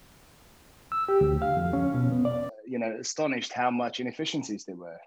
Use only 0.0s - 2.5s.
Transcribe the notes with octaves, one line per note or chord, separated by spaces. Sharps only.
E6
G4
D2
F5
F2
C#4
B2
B3
D5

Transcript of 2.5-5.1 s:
you know astonished how much inefficiencies there were.